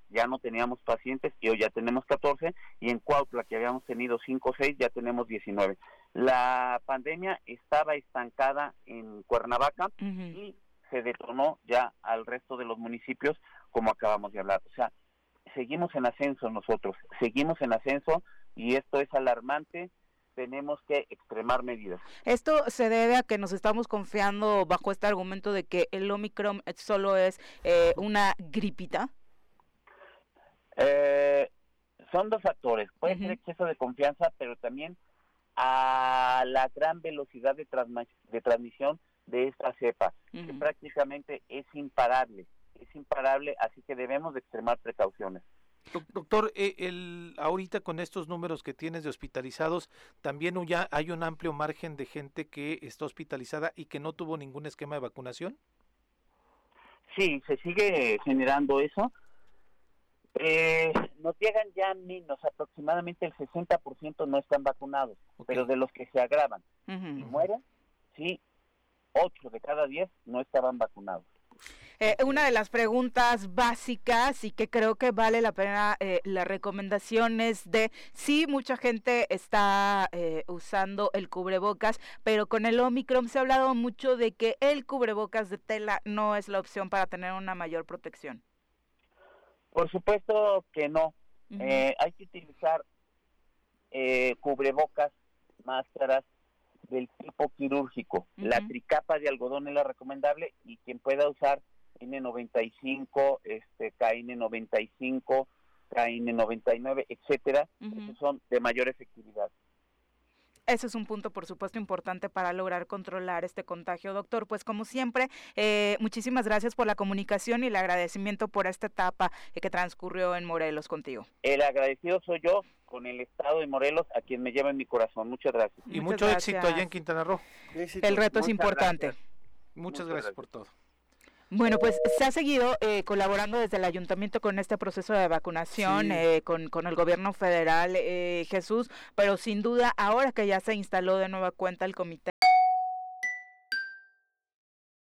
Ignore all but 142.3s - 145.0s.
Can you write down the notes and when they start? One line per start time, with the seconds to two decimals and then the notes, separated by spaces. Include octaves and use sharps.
142.42 F#5
143.23 B6
143.72 G6